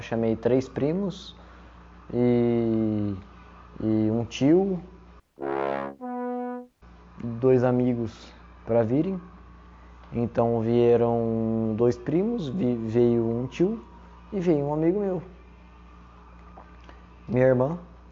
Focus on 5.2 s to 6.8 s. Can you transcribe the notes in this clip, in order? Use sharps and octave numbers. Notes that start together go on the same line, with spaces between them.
C#2
B3